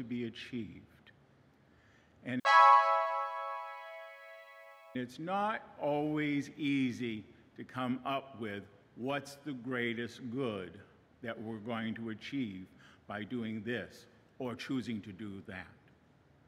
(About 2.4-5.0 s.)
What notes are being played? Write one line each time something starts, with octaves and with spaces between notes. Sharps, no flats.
C#5 E5 G#5 B5 C#6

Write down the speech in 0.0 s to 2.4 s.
be achieved. And